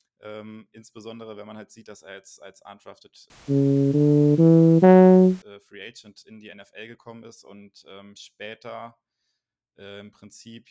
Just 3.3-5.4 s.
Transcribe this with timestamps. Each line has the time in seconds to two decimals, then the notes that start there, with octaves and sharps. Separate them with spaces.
3.49 C#3
3.93 D3
4.38 E3
4.82 F#3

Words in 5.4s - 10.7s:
äh, Free Agent in die NFL gekommen ist und ähm, später äh, im Prinzip